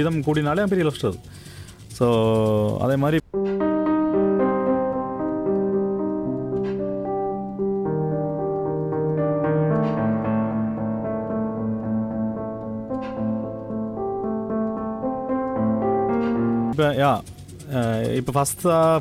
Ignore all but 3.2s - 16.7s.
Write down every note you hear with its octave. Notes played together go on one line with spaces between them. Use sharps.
G3
D#4
D#4
G3
C4
C4
C4
D#4
G3
G3
D#4
C3
G3
D4
G4
G3
G3
D#3
D4
G4
D#3
D#3
D4
D#3
A3
A2
A2
A2
A2
A3
A3
A2
A2
A2
A3
A2
C4
A2
A3
A3
G4
A3
A3
A3
C4
C4
A2
G4
A#3
A#2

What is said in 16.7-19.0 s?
இப்போ யா இப்போ ஃபஸ்ட்டாக